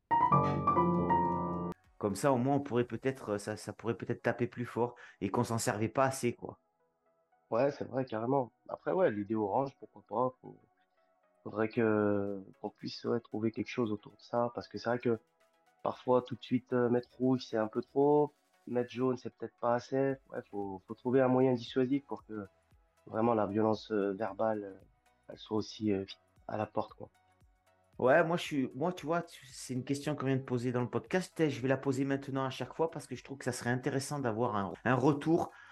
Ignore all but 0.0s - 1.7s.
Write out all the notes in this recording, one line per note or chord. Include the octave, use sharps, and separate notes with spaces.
A#5
B5
F#1 D6
F#1
D6
F3 B5
F2
A#5